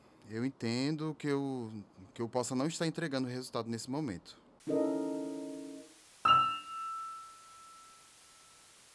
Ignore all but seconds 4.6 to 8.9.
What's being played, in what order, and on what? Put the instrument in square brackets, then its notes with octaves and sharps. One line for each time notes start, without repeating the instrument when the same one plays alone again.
[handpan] C#4 D#4 E4 A4 A#4 D#5
[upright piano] E6 F7